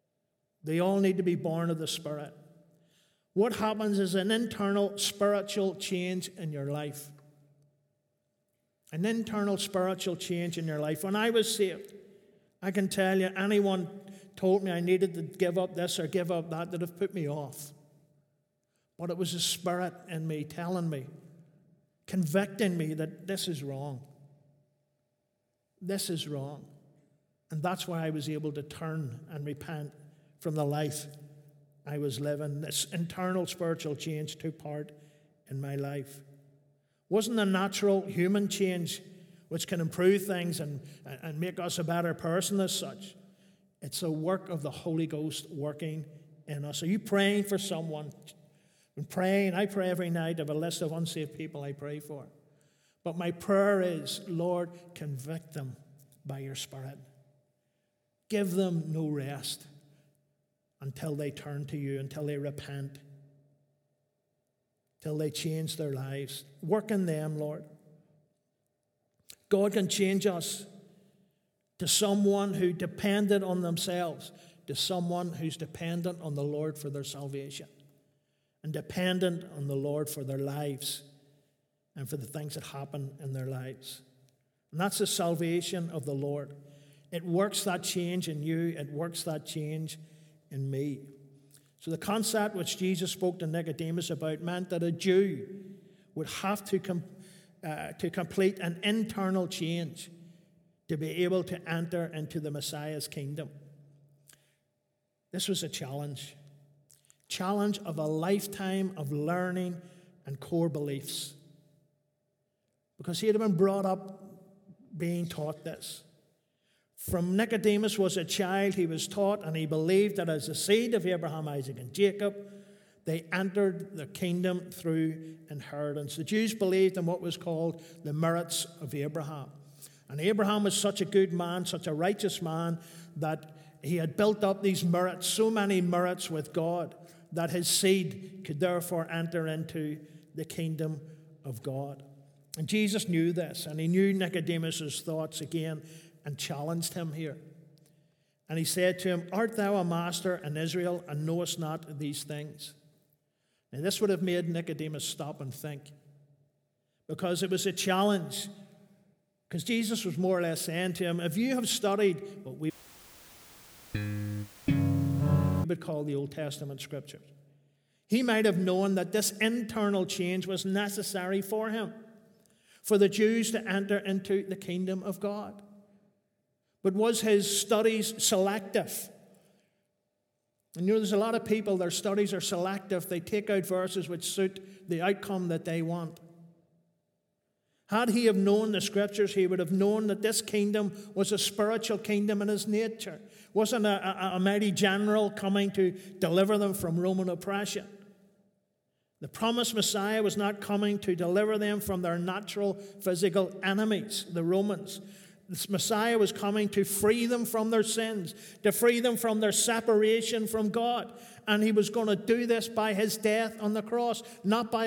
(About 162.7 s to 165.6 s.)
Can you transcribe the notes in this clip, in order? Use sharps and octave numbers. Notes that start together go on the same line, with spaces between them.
G#2
G2 C#3 E3 C#4
F#2 D3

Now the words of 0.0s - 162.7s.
They all need to be born of the Spirit. What happens is an internal spiritual change in your life. An internal spiritual change in your life. When I was saved, I can tell you, anyone told me I needed to give up this or give up that, that have put me off. But it was the Spirit in me telling me, convicting me that this is wrong. This is wrong. And that's why I was able to turn and repent from the life I was living. This internal spiritual change took part in my life. Wasn't a natural human change which can improve things and, and make us a better person as such. It's a work of the Holy Ghost working in us. Are you praying for someone? I'm praying. I pray every night. of a list of unsaved people I pray for. But my prayer is, Lord, convict them by your Spirit. Give them no rest until they turn to you, until they repent, till they change their lives. Work in them, Lord. God can change us to someone who depended on themselves, to someone who's dependent on the Lord for their salvation and dependent on the Lord for their lives and for the things that happen in their lives. And that's the salvation of the Lord. It works that change in you, it works that change in me. So, the concept which Jesus spoke to Nicodemus about meant that a Jew would have to, com- uh, to complete an internal change to be able to enter into the Messiah's kingdom. This was a challenge. Challenge of a lifetime of learning and core beliefs because he had been brought up being taught this. From Nicodemus was a child, he was taught and he believed that as the seed of Abraham, Isaac, and Jacob, they entered the kingdom through inheritance. The Jews believed in what was called the merits of Abraham. And Abraham was such a good man, such a righteous man, that he had built up these merits, so many merits with God, that his seed could therefore enter into the kingdom of God. And Jesus knew this, and he knew Nicodemus's thoughts again and challenged him here. And he said to him, Art thou a master in Israel and knowest not these things? Now, this would have made Nicodemus stop and think because it was a challenge. Because Jesus was more or less saying to him, If you have studied what we